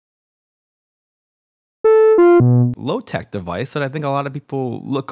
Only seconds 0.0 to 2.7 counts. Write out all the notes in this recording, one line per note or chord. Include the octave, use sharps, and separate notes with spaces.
A4
F4
B2